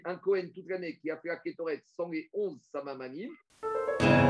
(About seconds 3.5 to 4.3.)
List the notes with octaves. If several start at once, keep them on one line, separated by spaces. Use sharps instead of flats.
A4
C5
C#5
E2 C#3 E3 C4 D#5
C#5